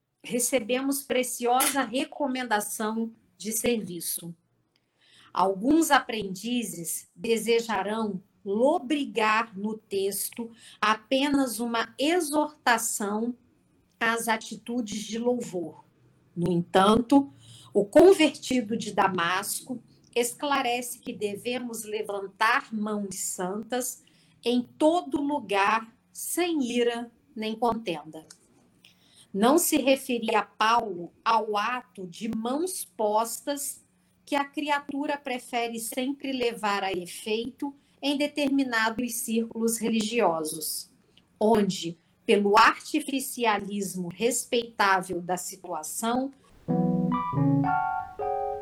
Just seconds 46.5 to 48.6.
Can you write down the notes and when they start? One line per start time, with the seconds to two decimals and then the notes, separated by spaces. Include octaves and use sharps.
46.68 E3 F#3 B3
47.12 B5 D6
47.33 C3 D#3 C#4
47.64 F#5 G5 A5 C#6 F6
48.19 G#4 C#5 F#5 G5